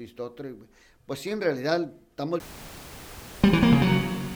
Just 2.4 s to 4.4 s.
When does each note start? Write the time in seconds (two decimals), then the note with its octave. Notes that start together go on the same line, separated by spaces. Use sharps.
3.44 G3
3.53 E3
3.63 A#3
3.72 C#3
3.82 F#3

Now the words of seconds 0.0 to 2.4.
y esto otro. Pues sí, en realidad estamos